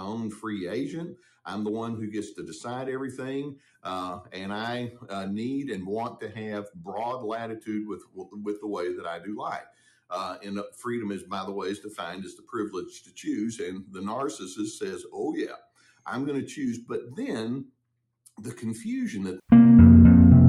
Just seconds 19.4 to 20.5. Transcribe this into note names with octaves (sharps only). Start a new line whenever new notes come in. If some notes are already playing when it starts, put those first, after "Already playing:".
C3 A#3
F2
F2
C3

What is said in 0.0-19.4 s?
own free agent. I'm the one who gets to decide everything, uh, and I uh, need and want to have broad latitude with with the way that I do life. Uh, and uh, freedom is, by the way, is defined as the privilege to choose. And the narcissist says, "Oh yeah, I'm going to choose." But then the confusion that